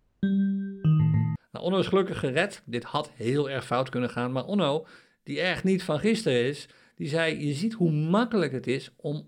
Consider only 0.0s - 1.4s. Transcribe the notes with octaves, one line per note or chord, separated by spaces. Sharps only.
G3
D#3
A2
A2